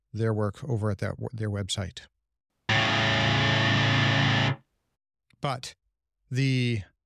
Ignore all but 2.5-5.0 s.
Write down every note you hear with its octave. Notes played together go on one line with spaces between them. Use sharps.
A2 C#3